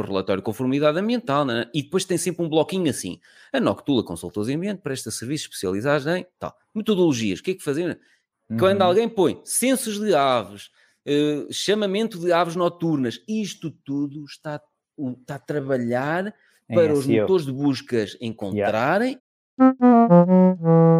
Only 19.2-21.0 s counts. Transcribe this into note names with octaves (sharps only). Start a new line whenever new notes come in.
C4
B3
A#3
F3
F#3
E3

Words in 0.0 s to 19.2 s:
o relatório de conformidade ambiental, né? e depois tem sempre um bloquinho assim. A Noctula Consultores em Ambiente presta serviços especializados em tal. Metodologias, o que é que fazemos? Uhum. Quando alguém põe censos de aves, uh, chamamento de aves noturnas, isto tudo está, está a trabalhar para os motores de buscas encontrarem yeah.